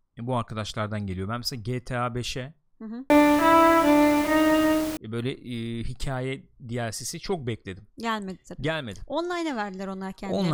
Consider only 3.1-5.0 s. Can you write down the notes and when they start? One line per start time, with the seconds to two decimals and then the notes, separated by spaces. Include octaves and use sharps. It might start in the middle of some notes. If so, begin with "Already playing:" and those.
Already playing: D4
3.41 E4
3.84 D4
4.28 D#4